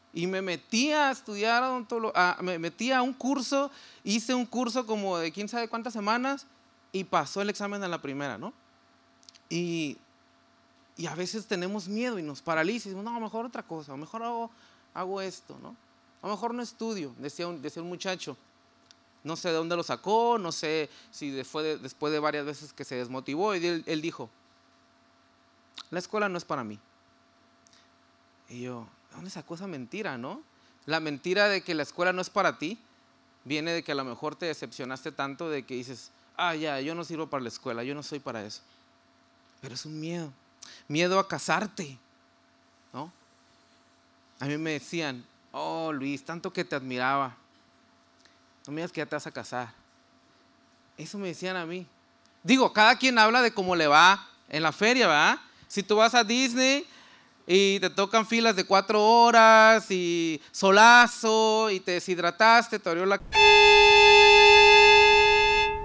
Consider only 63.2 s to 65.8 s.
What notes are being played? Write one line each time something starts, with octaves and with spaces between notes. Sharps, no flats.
G#4 A5